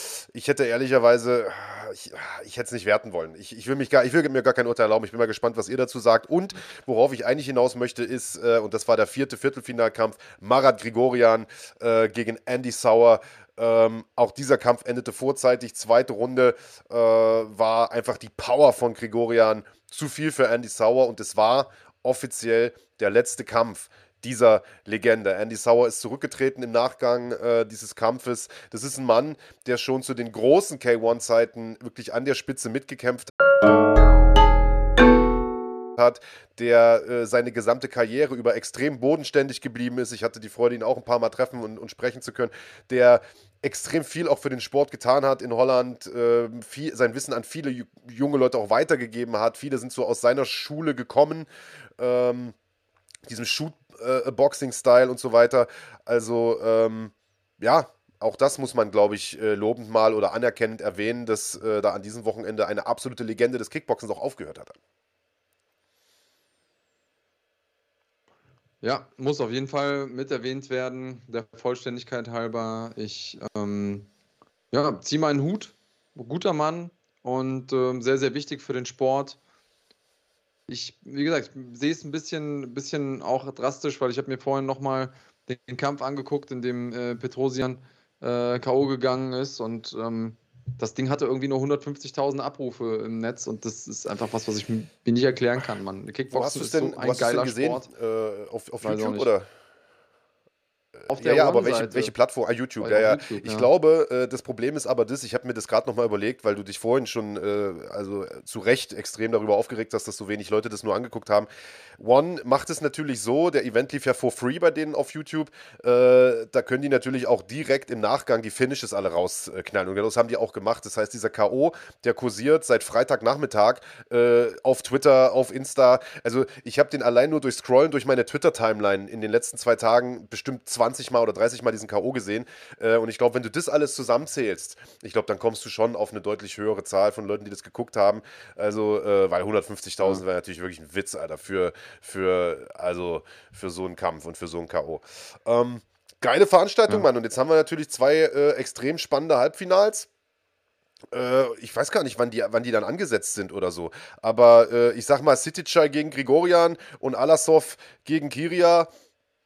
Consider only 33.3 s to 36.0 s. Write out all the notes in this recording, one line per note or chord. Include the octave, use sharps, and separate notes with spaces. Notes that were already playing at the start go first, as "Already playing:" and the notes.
C#5 F6
G#2 A3
E1 G#4
G#4 A5
B3 E4 F#4 A4 B4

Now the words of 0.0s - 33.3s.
ich hätte ehrlicherweise, ich, ich hätte es nicht werten wollen. Ich, ich, will mich gar, ich will mir gar kein Urteil erlauben. Ich bin mal gespannt, was ihr dazu sagt. Und worauf ich eigentlich hinaus möchte, ist, äh, und das war der vierte Viertelfinalkampf, Marat Grigorian äh, gegen Andy Sauer. Ähm, auch dieser Kampf endete vorzeitig. Zweite Runde äh, war einfach die Power von Grigorian zu viel für Andy Sauer und es war offiziell der letzte Kampf dieser Legende. Andy Sauer ist zurückgetreten im Nachgang äh, dieses Kampfes. Das ist ein Mann, der schon zu den großen K1-Zeiten wirklich an der Spitze mitgekämpft